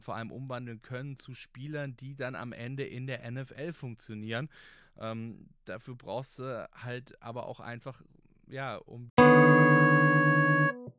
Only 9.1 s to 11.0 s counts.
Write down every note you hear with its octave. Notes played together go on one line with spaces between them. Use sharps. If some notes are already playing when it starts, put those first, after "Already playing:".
D3 D#3 B3 C#5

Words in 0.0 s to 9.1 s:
vor allem umwandeln können zu Spielern, die dann am Ende in der NFL funktionieren. Ähm, dafür brauchst du halt aber auch einfach, ja, um